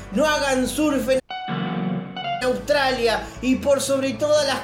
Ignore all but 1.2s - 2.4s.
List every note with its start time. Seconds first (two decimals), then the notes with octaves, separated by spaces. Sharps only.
1.31 F#5
1.48 E2 C#3 F#3 A#3
2.17 F#5
2.24 F5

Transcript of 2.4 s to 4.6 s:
Australia y por sobre todas las